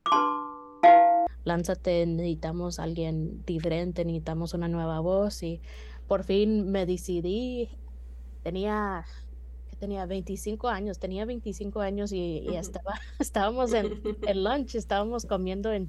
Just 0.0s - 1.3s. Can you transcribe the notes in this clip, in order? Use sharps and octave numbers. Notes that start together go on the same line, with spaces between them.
D6
D4 G4 B4 A5 C6
E4 G4 B4 F5 A5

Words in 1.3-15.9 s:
lánzate, necesitamos alguien diferente, necesitamos una nueva voz y por fin me decidí, tenía, tenía 25 años, tenía 25 años y, estaba, estábamos en el lunch, estábamos comiendo en